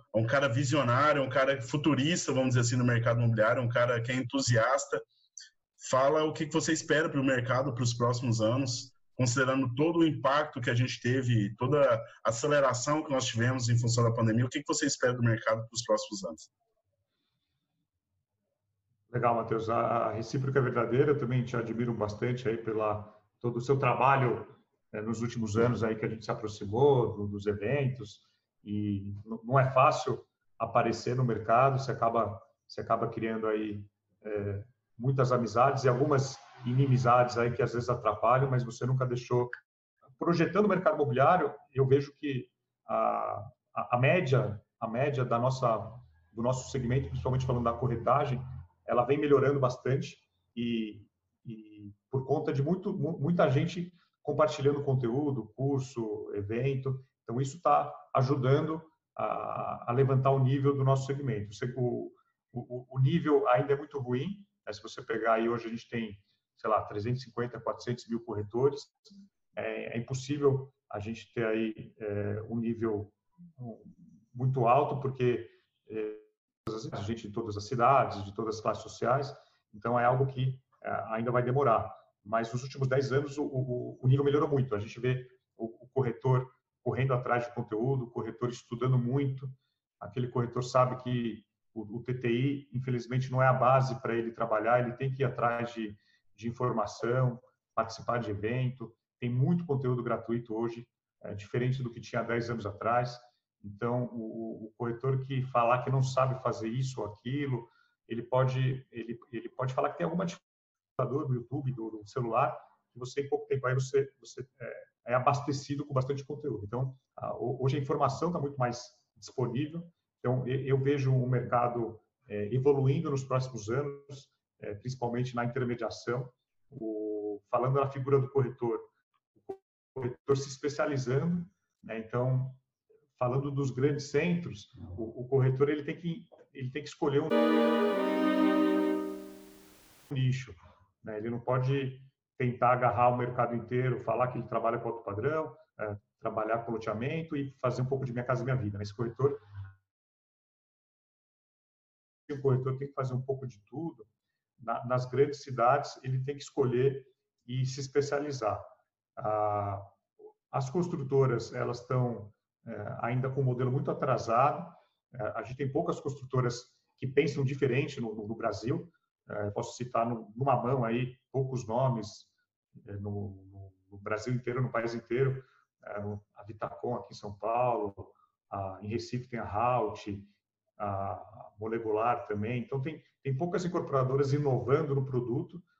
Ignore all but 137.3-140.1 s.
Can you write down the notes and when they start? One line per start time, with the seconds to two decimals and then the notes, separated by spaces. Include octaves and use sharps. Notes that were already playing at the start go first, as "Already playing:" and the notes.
Already playing: A#3 D#4 G#4 B4 D5
137.97 G3 C4 D#4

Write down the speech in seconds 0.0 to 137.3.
é um, cara visionário, um cara futurista, vamos dizer assim, no mercado imobiliário, um cara que é entusiasta, fala o que você espera para o mercado para os próximos anos, considerando todo o impacto que a gente teve, toda a aceleração que nós tivemos em função da pandemia, o que você espera do mercado para os próximos anos? Legal, Matheus. A recíproca é verdadeira. Eu também te admiro bastante aí pela todo o seu trabalho é, nos últimos anos aí que a gente se aproximou do, dos eventos e não é fácil aparecer no mercado, você acaba você acaba criando aí é, muitas amizades e algumas inimizades aí que às vezes atrapalham, mas você nunca deixou. Projetando o mercado imobiliário, eu vejo que a, a, a média a média da nossa do nosso segmento, principalmente falando da corretagem, ela vem melhorando bastante e, e por conta de muito, muita gente compartilhando conteúdo, curso, evento. Então, isso está ajudando a, a, levantar o nível do nosso segmento. O, o, o nível ainda é muito ruim. Né? Se você pegar aí, hoje a gente tem, sei lá, 350, 400 mil corretores. É, é impossível a gente ter aí é, um nível muito alto, porque é, a gente de todas as cidades, de todas as classes sociais, então é algo que é, ainda vai demorar mas nos últimos 10 anos o, o, o nível melhorou muito. A gente vê o, o, corretor correndo atrás de conteúdo, o corretor estudando muito. Aquele corretor sabe que o, TTI, infelizmente, não é a base para ele trabalhar, ele tem que ir atrás de, de informação, participar de evento. Tem muito conteúdo gratuito hoje, é, diferente do que tinha 10 anos atrás. Então, o, o, corretor que falar que não sabe fazer isso ou aquilo, ele pode, ele, ele pode falar que tem alguma dificuldade computador, do YouTube, do, do, celular, que você em pouco tempo aí você, você é, é abastecido com bastante conteúdo. Então, a, hoje a informação está muito mais disponível. Então, eu, vejo o mercado é, evoluindo nos próximos anos, é, principalmente na intermediação. O, falando da figura do corretor, o corretor se especializando. Né? Então, falando dos grandes centros, o, o, corretor ele tem que ele tem que escolher um